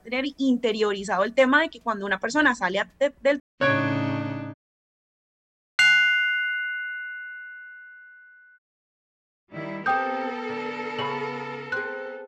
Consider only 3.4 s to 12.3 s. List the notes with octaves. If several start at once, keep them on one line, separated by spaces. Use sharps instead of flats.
A2 C#3 D4 D#4 C#5 F#6 G#6 D7
F#6 C7 F7
D#3 G3 E4
B3 C4 G4 A4 A#4 G5 D#6 G6
D3
C#3 G#4 C#5 B5 F#7
C4 G#4 F#6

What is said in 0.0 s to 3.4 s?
tener interiorizado el tema de que cuando una persona sale del